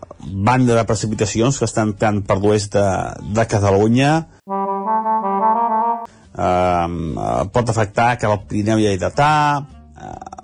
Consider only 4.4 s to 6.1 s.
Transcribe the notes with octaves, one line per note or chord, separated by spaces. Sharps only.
G3
G3
A3
A3
G3
A3
A#3
A3
A#3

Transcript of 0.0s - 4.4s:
banda de precipitacions que estan tant per l'oest de, de Catalunya,